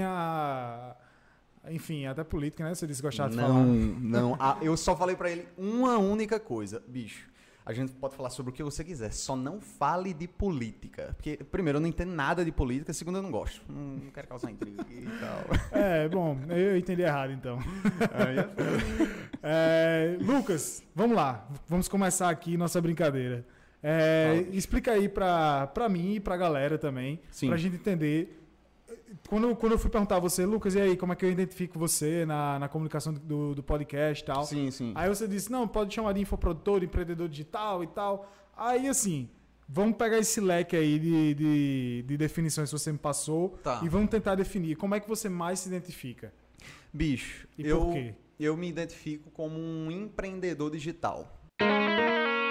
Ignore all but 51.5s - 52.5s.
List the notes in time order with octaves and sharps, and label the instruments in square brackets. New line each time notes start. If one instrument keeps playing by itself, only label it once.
[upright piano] G#3 [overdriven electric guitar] A#3
[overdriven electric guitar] C#4
C#4
E4
[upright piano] A#3 [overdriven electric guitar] D#4
[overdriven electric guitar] E4
D#4
C#4